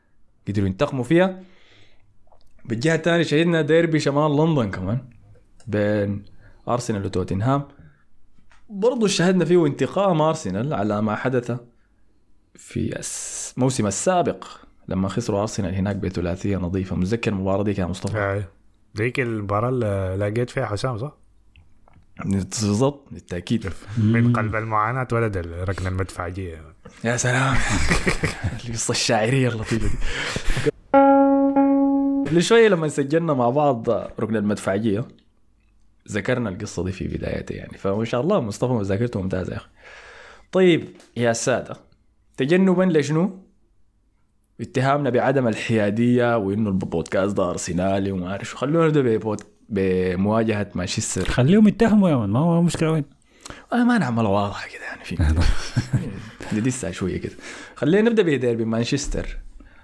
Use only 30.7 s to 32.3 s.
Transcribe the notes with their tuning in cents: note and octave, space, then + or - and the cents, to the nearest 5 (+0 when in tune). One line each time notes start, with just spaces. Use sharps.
C#4 -10
C#4 -5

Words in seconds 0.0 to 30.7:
قدروا ينتقموا فيها. بالجهة الثانية شهدنا ديربي شمال لندن كمان بين أرسنال وتوتنهام. برضو شهدنا فيه انتقام أرسنال على ما حدث في الموسم السابق لما خسروا أرسنال هناك بثلاثية نظيفة. متذكر المباراة دي كان مصطفى؟ آه. ديك المباراة اللي لقيت فيها حسام صح؟ بالضبط بالتأكيد. من قلب المعاناة ولد ركن المدفعجيه يا سلام. القصة الشاعرية اللطيفة دي.